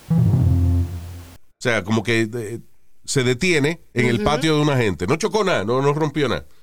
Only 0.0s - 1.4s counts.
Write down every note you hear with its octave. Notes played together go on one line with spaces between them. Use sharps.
E3
B2
G#2
C3
F2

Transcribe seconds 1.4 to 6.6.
o sea, como que eh, se detiene en el patio de una gente. No chocó nada, no, no rompió nada,